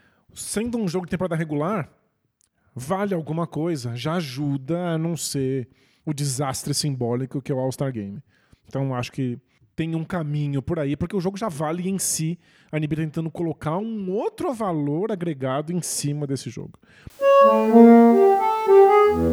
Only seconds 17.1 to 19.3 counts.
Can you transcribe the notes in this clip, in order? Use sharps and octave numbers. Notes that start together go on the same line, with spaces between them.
C#5
A3
A#3
G4
A4
G4
G#4
E2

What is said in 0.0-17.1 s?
sendo um jogo de temporada regular, vale alguma coisa, já ajuda a não ser o desastre simbólico que é o All-Star Game. Então acho que tem um caminho por aí, porque o jogo já vale em si, a NBA tentando colocar um outro valor agregado em cima desse jogo.